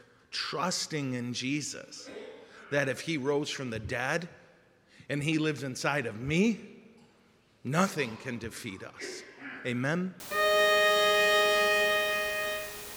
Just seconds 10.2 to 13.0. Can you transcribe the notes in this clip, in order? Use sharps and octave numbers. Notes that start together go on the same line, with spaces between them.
G#4 D#5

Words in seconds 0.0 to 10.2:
trusting in Jesus that if he rose from the dead and he lives inside of me, nothing can defeat us. Amen.